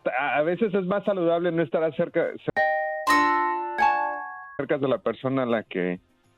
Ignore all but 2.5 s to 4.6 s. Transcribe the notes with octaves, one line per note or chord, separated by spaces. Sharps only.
D#5 G5 A#6
D4 F4 C6 E6 A#6 C#7
F#5 G#5 A5 C#6 G#6